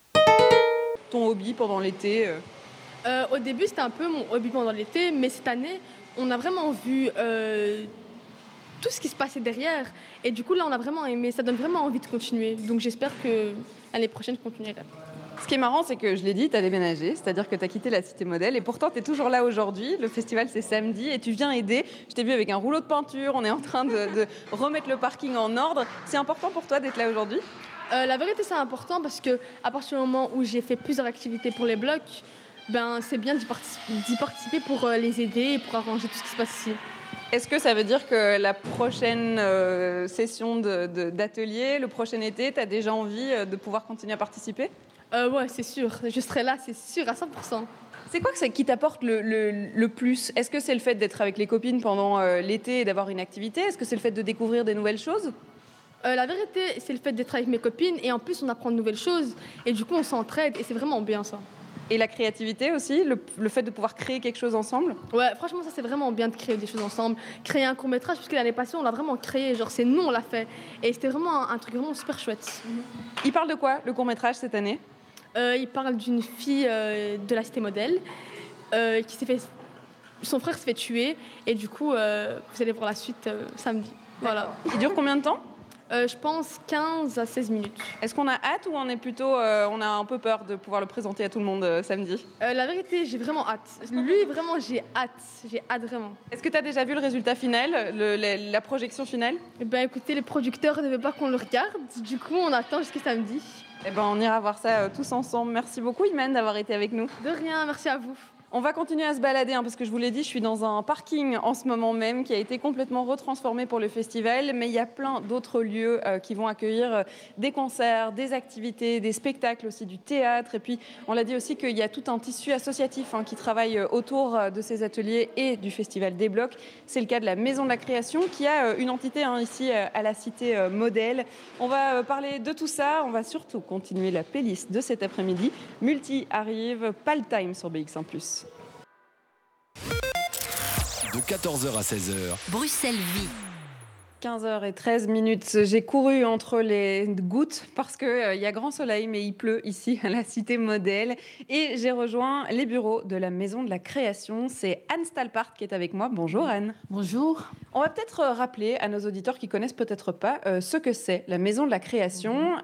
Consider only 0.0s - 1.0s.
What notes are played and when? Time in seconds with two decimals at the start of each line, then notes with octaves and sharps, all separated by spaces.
0.15 D#5
0.27 A4
0.39 B4
0.51 A#4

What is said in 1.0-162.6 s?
ton hobby pendant l'été euh? Au début, c'était un peu mon hobby pendant l'été, mais cette année, on a vraiment vu tout ce qui se passait derrière. Et du coup, là, on a vraiment aimé. Ça donne vraiment envie de continuer. Donc, j'espère que l'année prochaine, je continuerai. Ce qui est marrant, c'est que je l'ai dit, tu as déménagé, c'est-à-dire que tu as quitté la cité modèle et pourtant tu es toujours là aujourd'hui. Le festival c'est samedi et tu viens aider. Je t'ai vu avec un rouleau de peinture, on est en train de, remettre le parking en ordre. C'est important pour toi d'être là aujourd'hui? Euh, La vérité, c'est important parce que à partir du moment où j'ai fait plusieurs activités pour les blocs, ben, c'est bien d'y participer, pour euh, les aider et pour arranger tout ce qui se passe ici. Est-ce que ça veut dire que la prochaine euh, session d'atelier, le prochain été, tu as déjà envie de pouvoir continuer à participer? Euh, Ouais, c'est sûr. Je serai là, c'est sûr, à 100%. C'est quoi qui t'apporte le, le, plus? Est-ce que c'est le fait d'être avec les copines pendant euh, l'été et d'avoir une activité? Est-ce que c'est le fait de découvrir des nouvelles choses? Euh, la vérité, c'est le fait d'être avec mes copines et en plus on apprend de nouvelles choses et du coup on s'entraide et c'est vraiment bien ça. Et la créativité aussi, le, fait de pouvoir créer quelque chose ensemble? Ouais, franchement, ça c'est vraiment bien de créer des choses ensemble. Créer un court métrage, puisque l'année passée on l'a vraiment créé, genre c'est nous on l'a fait. Et c'était vraiment un, truc vraiment super chouette. Il parle de quoi le court métrage cette année? Il parle d'une fille euh, de la cité modèle euh, qui s'est fait. Son frère s'est fait tuer et du coup, vous allez voir la suite samedi. Voilà. Il dure combien de temps je pense 15 à 16 minutes. Est-ce qu'on a hâte ou on est plutôt, on a un peu peur de pouvoir le présenter à tout le monde samedi? La vérité, j'ai vraiment hâte. Lui, vraiment, j'ai hâte. J'ai hâte vraiment. Est-ce que tu as déjà vu le résultat final, la, projection finale? Eh Ben écoutez, les producteurs ne veulent pas qu'on le regarde. Du coup, on attend jusqu'à samedi. Eh ben, on ira voir ça euh, tous ensemble. Merci beaucoup, Imen, d'avoir été avec nous. De rien, merci à vous. On va continuer à se balader hein, parce que je vous l'ai dit, je suis dans un parking en ce moment même qui a été complètement retransformé pour le festival, mais il y a plein d'autres lieux euh, qui vont accueillir euh, des concerts, des activités, des spectacles aussi, du théâtre. Et puis, on l'a dit aussi qu'il y a tout un tissu associatif hein, qui travaille euh, autour de ces ateliers et du festival des blocs. C'est le cas de la Maison de la Création qui a une entité hein, ici à la cité modèle. On va parler de tout ça. On va surtout continuer la playlist de cet après-midi. Multi arrive, pas le time sur BX1+ de 14h à 16h. Bruxelles vit. 15h13 minutes. J'ai couru entre les gouttes parce qu'il euh, y a grand soleil, mais il pleut ici à la cité modèle. Et j'ai rejoint les bureaux de la Maison de la Création. C'est Anne Stalpart qui est avec moi. Bonjour Anne. Bonjour. On va peut-être euh, rappeler à nos auditeurs qui connaissent peut-être pas euh, ce que c'est la Maison de la Création.